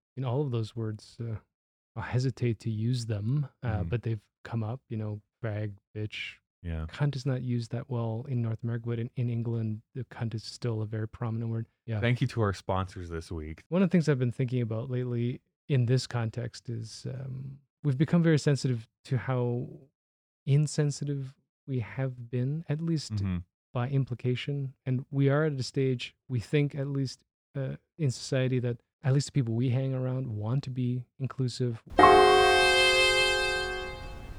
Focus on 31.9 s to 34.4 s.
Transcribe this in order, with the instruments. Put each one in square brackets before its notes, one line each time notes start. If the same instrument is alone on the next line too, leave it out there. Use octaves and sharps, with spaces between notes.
[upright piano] F#4 G#4 A#6 [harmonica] C5 [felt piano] F5 C#6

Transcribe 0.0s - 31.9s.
in all of those words, uh, I hesitate to use them, uh, Mhm. but they've come up, you know, fag, bitch. Yeah Cunt is not used that well in North America, but in, in England, the cunt is still a very prominent word. Yeah. thank you to our sponsors this week One of the things I've been thinking about lately in this context is um, we've become very sensitive to how insensitive we have been, at least Mhm. by implication. And we are at a stage, we think, at least uh, in society, that at least the people we hang around want to be inclusive,